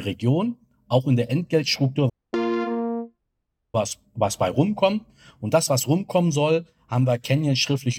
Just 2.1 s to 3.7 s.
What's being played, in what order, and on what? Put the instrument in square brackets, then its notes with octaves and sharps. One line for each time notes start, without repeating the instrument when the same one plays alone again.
[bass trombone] A#3 [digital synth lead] F4
[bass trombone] A#3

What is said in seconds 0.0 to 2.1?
Region auch in der Entgeltstruktur